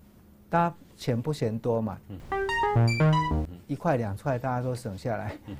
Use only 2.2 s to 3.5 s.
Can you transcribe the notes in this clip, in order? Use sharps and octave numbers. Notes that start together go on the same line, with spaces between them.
G4
A#5
G#4
A#2
D7
D#3
B5
D#2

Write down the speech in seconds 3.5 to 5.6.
一块两块大家都省下来，